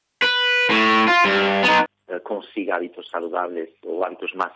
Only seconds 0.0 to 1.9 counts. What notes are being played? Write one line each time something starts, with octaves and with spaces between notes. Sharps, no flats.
B4
A2
F4
G2
B3 D#4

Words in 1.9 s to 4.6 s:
eh, consiga hábitos saludables o hábitos más